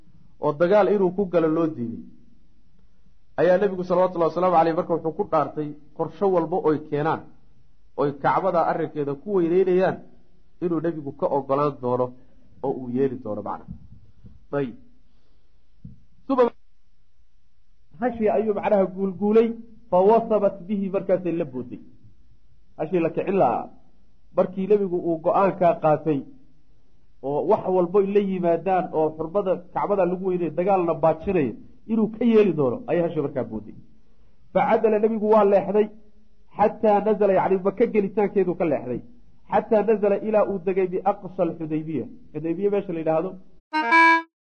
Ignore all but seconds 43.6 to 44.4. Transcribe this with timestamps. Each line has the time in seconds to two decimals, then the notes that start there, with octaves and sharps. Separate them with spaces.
43.74 D#4
43.82 A#3
43.91 E4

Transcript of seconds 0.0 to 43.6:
oo dagaal inuu ku galo loo diiday ayaa nebigu salawatullahi wasalaamu caleyh marka wuxuu ku dhaartay qorsho walba oy keenaan oy kacbada arrinkeeda ku weyneynayaan inuu nebigu ka ogolaan doono oo uu yeeli doono macna. Ayib hashii ayuu macnaha guulguulay fa wasabat bihi markaasay la booday hashii la kicin lahaa. Markii nebigu uu go'aankaa qaatay oo wax walboy la yimaadaan oo xurmada kacbada lagu weynay dagaalna baajinayo inuu ka yeeli doono ayay hasha markaa booday facadala nebigu waa leexday xataa nazala yani maka gelitaankeedu ka leexday. Xataa nazala ilaa uu degay biaqsa alxudaybiya. Xudaybiya meesha la yidhaahdo